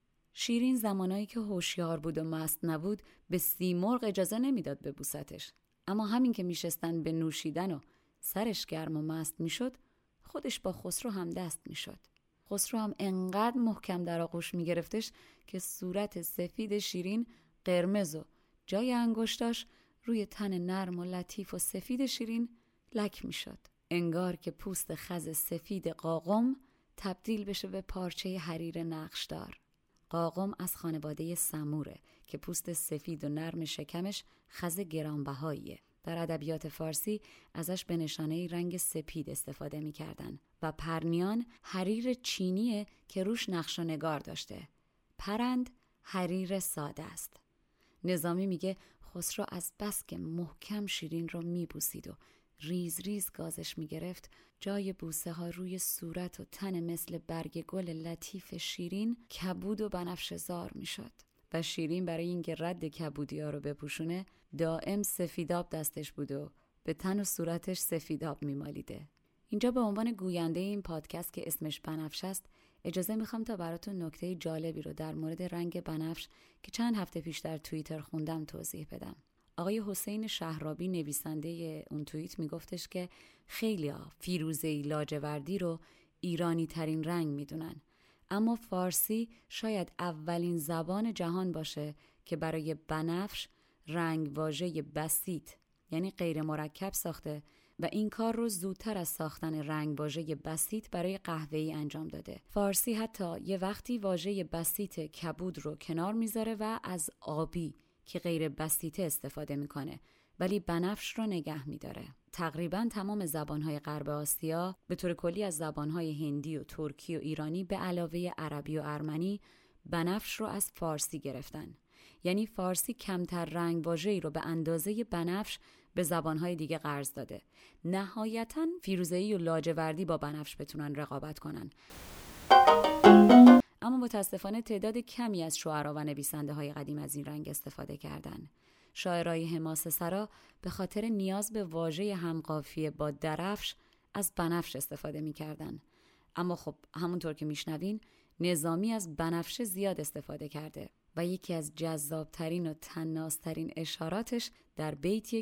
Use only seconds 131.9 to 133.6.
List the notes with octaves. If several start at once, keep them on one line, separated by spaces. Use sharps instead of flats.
F#4 C5 G5
G#3 A#4 D#5
D#4 D5
G#3 C4 F4 F#4 G#4
B3 D#5 E5 F#5
D4 F4 C5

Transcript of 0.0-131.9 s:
شیرین زمانایی که هوشیار بود و مست نبود به سیمرغ اجازه نمی‌داد به بوستش اما همین که میشستن به نوشیدن و سرش گرم و مست می‌شد خودش با خسرو هم دست می‌شد. خسرو هم انقدر محکم در آغوش میگرفتش که صورت سفید شیرین قرمز و جای انگشتاش روی تن نرم و لطیف و سفید شیرین لک می‌شد. انگار که پوست خز سفید قاقم تبدیل بشه به پارچه حریر نقشدار. قاقم از خانواده سموره که پوست سفید و نرم شکمش خز گرانبهاییه. در ادبیات فارسی ازش به نشانه رنگ سپید استفاده می‌کردن و پرنیان حریر چینیه که روش نقش و نگار داشته. پرند حریر ساده است. نظامی میگه خسرو از بس که محکم شیرین رو میبوسید و ریز ریز گازش می‌گرفت. جای بوسه ها روی صورت و تن مثل برگ گل لطیف شیرین کبود و بنفش زار می‌شد. و شیرین برای اینکه رد کبودی ها رو بپوشونه دائم سفیداب دستش بود و به تن و صورتش سفیداب میمالیده. اینجا به عنوان گوینده این پادکست که اسمش بنفش است اجازه می‌خوام تا براتون نکته جالبی رو در مورد رنگ بنفش که چند هفته پیش در توییتر خوندم توضیح بدم. آقای حسین شهرابی نویسنده اون توییت میگفتش که خیلی ها فیروزه لاجوردی رو ایرانی ترین رنگ می‌دونن اما فارسی شاید اولین زبان جهان باشه که برای بنفش رنگ واژه بسیط یعنی غیر مرکب ساخته و این کار رو زودتر از ساختن رنگ واژه بسیط برای قهوه‌ای انجام داده. فارسی حتی یه وقتی واژه بسیط کبود رو کنار می‌ذاره و از آبی که غیر بسیطه استفاده می‌کنه ولی بنفش رو نگه میداره. تقریبا تمام زبانهای غرب آسیا به طور کلی از زبانهای هندی و ترکی و ایرانی به علاوه عربی و ارمنی بنفش رو از فارسی گرفتن. یعنی فارسی کمتر رنگ واژه‌ای رو به اندازه بنفش به زبانهای دیگه قرض داده. نهایتا فیروزه‌ای و لاجوردی با بنفش بتونن رقابت کنن.